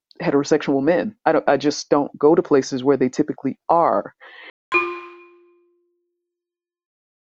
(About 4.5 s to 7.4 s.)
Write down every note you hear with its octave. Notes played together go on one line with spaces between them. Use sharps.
F4 C6